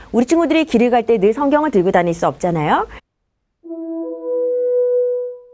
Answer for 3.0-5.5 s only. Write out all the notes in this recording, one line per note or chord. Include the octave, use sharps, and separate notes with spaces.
E4
B4